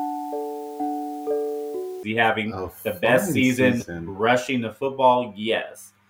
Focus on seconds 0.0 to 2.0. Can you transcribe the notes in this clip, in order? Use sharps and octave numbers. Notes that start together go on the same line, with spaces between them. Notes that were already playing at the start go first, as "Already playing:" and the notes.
Already playing: D4 F#5 A5
A4 D5
D4 F#5
A4 D5
F#4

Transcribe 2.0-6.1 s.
he having A the best season, season. rushing the football? Yes.